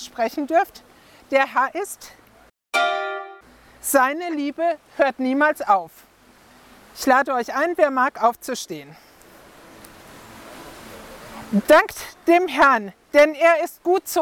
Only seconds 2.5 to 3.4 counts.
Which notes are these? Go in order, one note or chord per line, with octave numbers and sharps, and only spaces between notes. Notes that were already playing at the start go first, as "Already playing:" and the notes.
F4 G4 D#5 D6